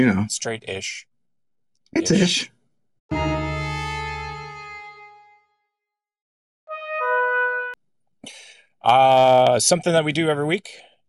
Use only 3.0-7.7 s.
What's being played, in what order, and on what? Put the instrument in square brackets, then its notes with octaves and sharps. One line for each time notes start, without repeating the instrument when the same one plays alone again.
[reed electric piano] D2 [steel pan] D#4 A#5 [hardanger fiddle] G#4 [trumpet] A4
[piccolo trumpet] D#5
B4